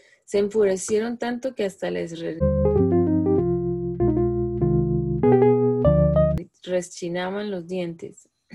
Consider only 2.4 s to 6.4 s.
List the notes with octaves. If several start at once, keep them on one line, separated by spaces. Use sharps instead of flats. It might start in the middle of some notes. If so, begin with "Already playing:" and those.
Already playing: D#2 D3 G3 C5
G#4
G2 F3 C4 G4
F4
D#4
G4
C2 C3 F3 F4
C2 B2 G#3 F4
D#4
F4
C2 C3 D#3 G#3 F4
B2 B3 G#4
G4
G#4
D2 D3 F3 D5
D#5